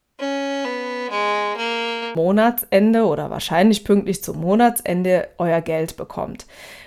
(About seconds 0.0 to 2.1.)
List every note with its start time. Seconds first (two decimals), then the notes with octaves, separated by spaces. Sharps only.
0.19 C#4
0.65 B3
1.10 G#3
1.57 A#3